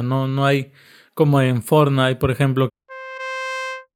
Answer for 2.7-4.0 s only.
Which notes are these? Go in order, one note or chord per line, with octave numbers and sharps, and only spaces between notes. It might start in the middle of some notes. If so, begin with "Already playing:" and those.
C5
C5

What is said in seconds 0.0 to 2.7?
no, no hay como en Fortnite, por ejemplo,